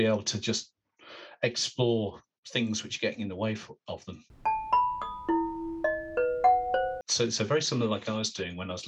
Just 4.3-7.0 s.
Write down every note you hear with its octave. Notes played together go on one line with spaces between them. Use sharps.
A5
B5
D#6
E4
D#5
B4
F#5
C5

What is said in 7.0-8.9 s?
So, so very similar like I was doing when I was